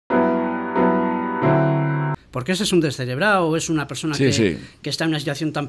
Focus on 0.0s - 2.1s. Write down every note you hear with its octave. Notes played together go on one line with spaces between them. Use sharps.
G2 F#3 B3 E4
G2 F#3 B3 E4
D3 F#3 C4 E4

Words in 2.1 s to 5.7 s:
porque ese es un descerebrado, es una persona que, que, está en una situación tan